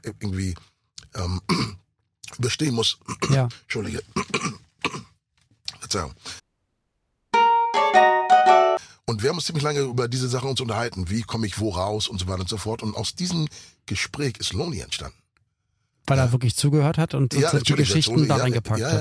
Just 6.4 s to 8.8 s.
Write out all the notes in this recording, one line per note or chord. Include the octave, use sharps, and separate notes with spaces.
A#4
G#4 A4 C#5 D5
F#4 D#5 A#5
D#5 F#5
F#4 A4 D5 E5